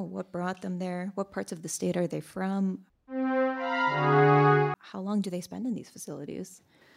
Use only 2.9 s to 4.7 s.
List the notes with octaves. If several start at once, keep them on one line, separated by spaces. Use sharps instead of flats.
C4
F5 A#5 B5
D3 F#4 G#4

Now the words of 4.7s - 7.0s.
How long do they spend in these facilities?